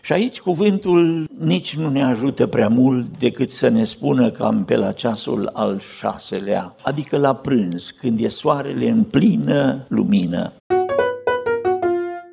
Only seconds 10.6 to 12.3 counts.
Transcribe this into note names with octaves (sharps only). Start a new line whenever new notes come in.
F#4
C#5
B4
B4
A#4
F#4
F4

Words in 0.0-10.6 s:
Și aici cuvântul nici nu ne ajută prea mult decât să ne spună cam pe la ceasul al șaselea, adică la prânz, când e soarele în plină lumină.